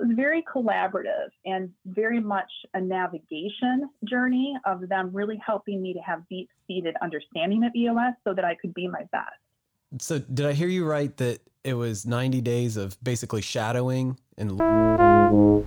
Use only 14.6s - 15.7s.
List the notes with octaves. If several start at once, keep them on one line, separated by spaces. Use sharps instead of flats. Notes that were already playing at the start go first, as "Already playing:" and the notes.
Already playing: E4
A2
G#2 F4
G#2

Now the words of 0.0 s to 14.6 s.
It was very collaborative and very much a navigation journey of them really helping me to have deep seated understanding of EOS so that I could be my best. So, did I hear you right that it was 90 days of basically shadowing and